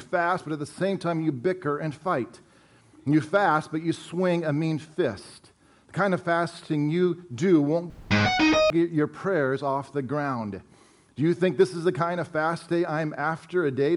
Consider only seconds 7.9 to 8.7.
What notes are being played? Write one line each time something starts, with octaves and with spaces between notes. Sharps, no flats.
G#2
F#5
D#4
D#5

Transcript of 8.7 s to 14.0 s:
get your prayers off the ground. Do you think this is the kind of fast day I'm after? A day